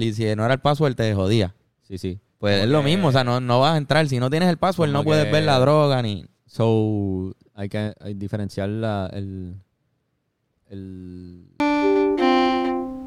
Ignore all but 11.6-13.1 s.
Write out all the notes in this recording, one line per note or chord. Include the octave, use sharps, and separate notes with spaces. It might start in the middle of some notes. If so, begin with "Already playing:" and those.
Already playing: D4
G4
C4 F4
F4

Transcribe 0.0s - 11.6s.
y si no era el password te jodía. Sí, sí. Pues Como es lo mismo, o sea, no, no vas a entrar. Si no tienes el password Como no puedes que- ver la droga ni... So, hay que hay diferenciar la, el, el...